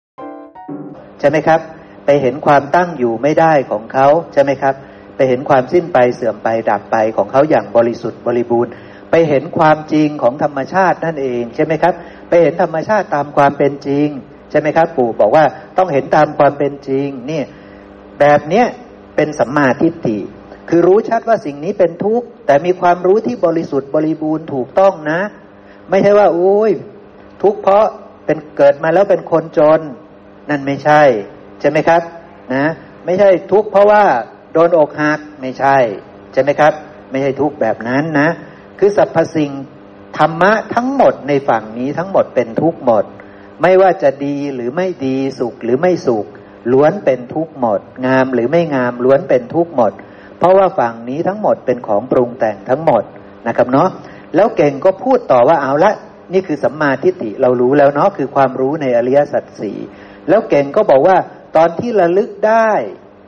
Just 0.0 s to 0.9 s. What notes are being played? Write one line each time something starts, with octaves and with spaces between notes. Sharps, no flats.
D4 E4 A#4 C5 G5 C6
F#5 A#5
D3 D#3 F#3 G3 C4 C#4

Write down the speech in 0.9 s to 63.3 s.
ใช่ไหมครับไปเห็นความตั้งอยู่ไม่ได้ของเขาใช่ไหมครับไปเห็นความสิ้นไปเสื่อมไปดับไปของเขาอย่างบริสุทธิ์บริบูรณ์ไปเห็นความจริงของธรรมชาตินั่นเองใช่ไหมครับไปเห็นธรรมชาติตามความเป็นจริงใช่ไหมครับ ปู่บอกว่าต้องเห็นตามความเป็นจริงนี่แบบเนี้ยเป็นสัมมาทิฏฐิคือรู้ชัดว่าสิ่งนี้เป็นทุกข์แต่มีความรู้ที่บริสุทธิ์บริบูรณ์ถูกต้องนะไม่ใช่ว่าโอ้ยทุกข์เพราะเป็นเกิดมาแล้วเป็นคนจนนั่นไม่ใช่ใช่ไหมครับนะไม่ใช่ทุกข์เพราะว่าโดนอกหักไม่ใช่ใช่ไหมครับไม่ใช่ทุกข์แบบนั้นนะคือสรรพสิ่งธรรมะทั้งหมดในฝั่งนี้ทั้งหมดเป็นทุกข์หมดไม่ว่าจะดีหรือไม่ดีสุขหรือไม่สุขล้วนเป็นทุกข์หมด งามหรือไม่งามล้วนเป็นทุกข์หมดเพราะว่าฝั่งนี้ทั้งหมดเป็นของปรุงแต่งทั้งหมดนะครับเนาะแล้วเก่งก็พูดต่อว่าเอาละนี่คือสัมมาทิฏฐิเรารู้แล้วเนาะคือความรู้ในอริยสัจสี่แล้วเก่งก็บอกว่าตอนที่ระลึกได้